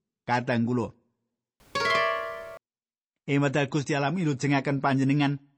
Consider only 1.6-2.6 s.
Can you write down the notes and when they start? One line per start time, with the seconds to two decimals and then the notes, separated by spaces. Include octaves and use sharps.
1.75 C#5
1.80 A#4
1.85 E5
1.90 C6
1.95 D5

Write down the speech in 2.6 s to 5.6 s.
Emadal Gusti alam ilujengaken panjenengan